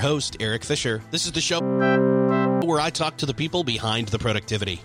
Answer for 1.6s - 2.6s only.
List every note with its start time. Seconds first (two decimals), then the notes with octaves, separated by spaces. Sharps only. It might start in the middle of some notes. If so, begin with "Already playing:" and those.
Already playing: C3 G3 C4
1.80 E5 G5
2.29 C5 E5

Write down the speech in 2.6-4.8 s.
where I talk to the people behind the productivity.